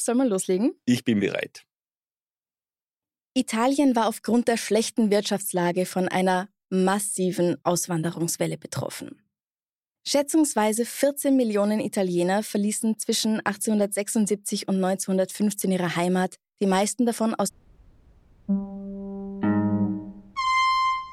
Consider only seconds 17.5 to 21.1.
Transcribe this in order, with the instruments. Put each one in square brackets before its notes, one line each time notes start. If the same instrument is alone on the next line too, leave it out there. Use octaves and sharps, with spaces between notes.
[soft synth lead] G3
[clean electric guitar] G#2
[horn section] C6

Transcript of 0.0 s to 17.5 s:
Sollen wir loslegen? Ich bin bereit. Italien war aufgrund der schlechten Wirtschaftslage von einer massiven Auswanderungswelle betroffen. Schätzungsweise 14 Millionen Italiener verließen zwischen 1876 und 1915 ihre Heimat, die meisten davon aus